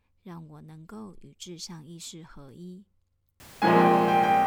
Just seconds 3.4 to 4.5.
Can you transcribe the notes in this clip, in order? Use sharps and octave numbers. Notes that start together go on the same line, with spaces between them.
C2 A#2 F3 G#3 G#5
G5
G5
G5